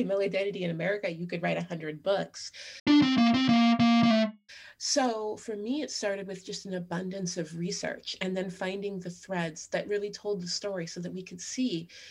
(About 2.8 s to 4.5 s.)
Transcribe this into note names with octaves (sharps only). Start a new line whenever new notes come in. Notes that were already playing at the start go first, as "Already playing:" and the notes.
D4
C4
A#3
C4
A#3
A#3
A#3
A3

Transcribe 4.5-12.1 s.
So for me, it started with just an abundance of research and then finding the threads that really told the story, so that we could see